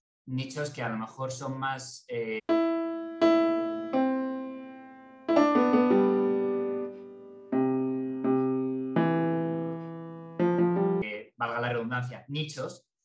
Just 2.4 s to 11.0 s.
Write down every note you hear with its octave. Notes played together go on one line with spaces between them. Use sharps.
E4
E4
C4
E4
D4
B3
B3
G3
C3
C3
E3
F3
F3
G3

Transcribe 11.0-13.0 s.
valga la redundancia, nichos,